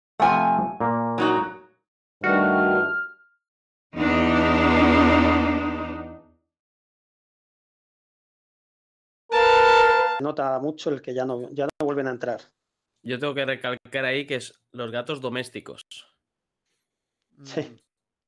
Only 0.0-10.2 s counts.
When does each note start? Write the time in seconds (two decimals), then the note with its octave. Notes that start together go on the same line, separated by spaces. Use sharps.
0.20 C3 F3 A3 F#5 G#5
0.80 A#2 A#3
1.18 F#3 D#4 F#4
2.24 G2 D#3 G3 A3 F#4 F6
3.97 E2 D4 D#4
9.32 A#4 B4 F5 A5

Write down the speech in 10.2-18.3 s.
nota mucho el que ya no, ya no vuelven a entrar. Yo tengo que recalcar ahí que es los gatos domésticos. Sí. Mm.